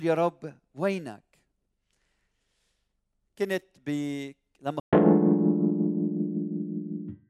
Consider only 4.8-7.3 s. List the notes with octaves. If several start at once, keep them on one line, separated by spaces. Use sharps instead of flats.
E3 F#3 G#3 A3 D4 F4